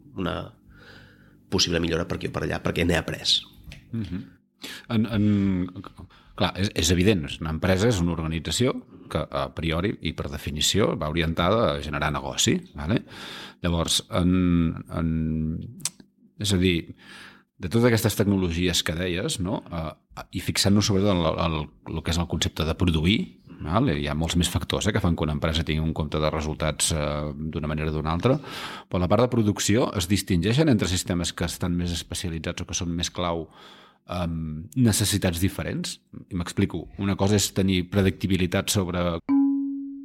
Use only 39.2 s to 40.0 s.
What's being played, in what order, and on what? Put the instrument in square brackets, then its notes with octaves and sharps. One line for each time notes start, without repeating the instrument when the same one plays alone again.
[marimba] C#4